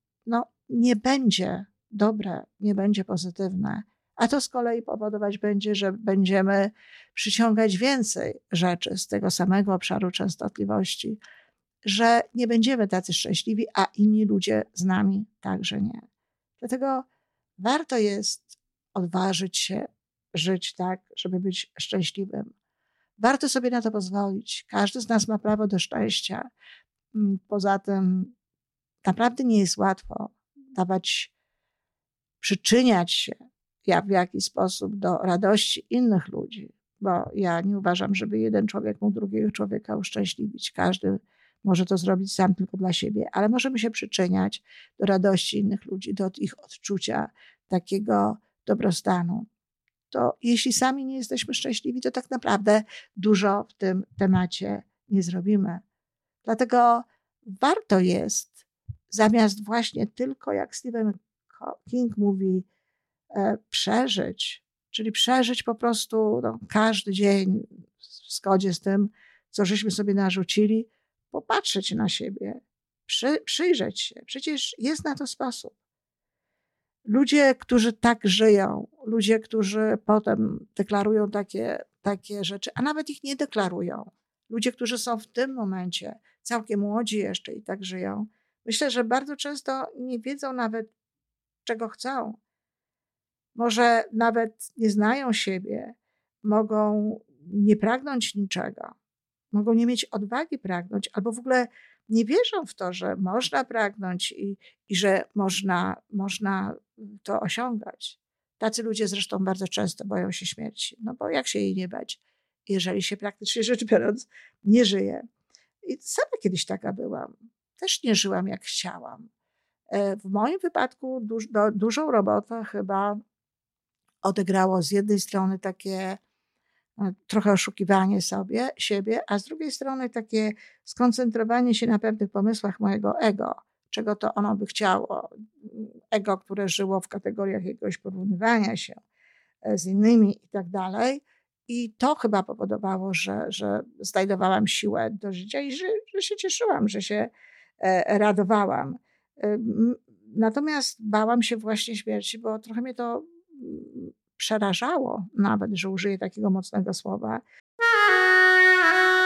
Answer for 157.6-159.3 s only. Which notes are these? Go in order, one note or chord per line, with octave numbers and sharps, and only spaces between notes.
A#4
G#4
F#4
E4
F#4